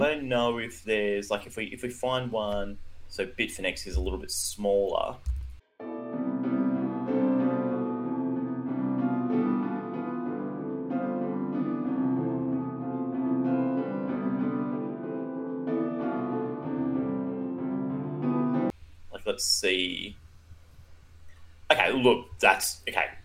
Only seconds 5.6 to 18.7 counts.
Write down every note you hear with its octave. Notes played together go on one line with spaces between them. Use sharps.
B2 A3 E4 A4 D5
C3 E3 G3 B3
C3 G3 B3 E4 G4
C2 B2 B3
C3 G3 D4 A4 C5
B2 G3 B3 F4 C5
C2 B2 A3
F2 C3 E3
C3 E3 B3
C2 C3 G3 D4
B2 B3 F4
E3 G3 B3 D4 A4
B2 B3 F4
E3 B3 F4 B4
D2 D3 G3 D4 F4
F2 E3 A3
D3 G3 B3 F4 C5
F2 D3 G3
E3 B3 D4
C2 C3 F3
E2 C3 E3 A3 C4
C2 B2 B3
B2 A3 C4 F4
C2 C3 F3 B3 E4
E3 A3 C4 F4 B4
D3 G3 C4
D2 C3 G3 B3
D3 G3 B3 D4
F3 A3 E4 G4 B4
E3 A3 C4 G4 B4
F2 D3 A3
E3 B3 E4 A4 D5
C2 B2 B3 F4
D3 A3 D4
E2 C3 E3 A3 D4
A2 G3 C4 G4
F3 A3 C4
D2 C3 G3
D2 D3 F3
B2 B3 E4 G4 B4
E3 G3 D4 G4 C5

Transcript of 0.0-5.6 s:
don't know if there's like if we if we find one. So Bitfinex is a little bit smaller.